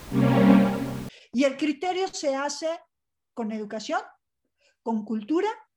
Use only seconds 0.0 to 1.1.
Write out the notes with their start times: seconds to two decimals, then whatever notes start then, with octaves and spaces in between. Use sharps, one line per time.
0.09 C3 G3 A#3 C#4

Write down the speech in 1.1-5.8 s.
Y el criterio se hace con educación, con cultura,